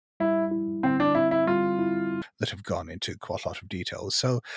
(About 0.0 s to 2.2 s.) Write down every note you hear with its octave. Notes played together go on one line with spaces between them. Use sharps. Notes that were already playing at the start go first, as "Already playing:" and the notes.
G3 E4
E4
D3 C4
D4
C4 E4
E4
G3 F4
E4